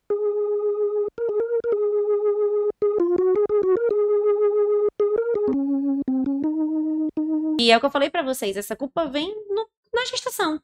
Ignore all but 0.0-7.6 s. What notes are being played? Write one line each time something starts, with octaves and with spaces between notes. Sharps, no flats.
G#4
A#4
G#4
A#4
A#4
G#4
G#4
F4
F#4
G#4
G#4
F#4
A#4
G#4
G#4
A#4
G#4
C4
C#4
C4
C#4
D#4
D#4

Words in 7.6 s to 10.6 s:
E é o que eu falei pra vocês, essa culpa vem no- na gestação.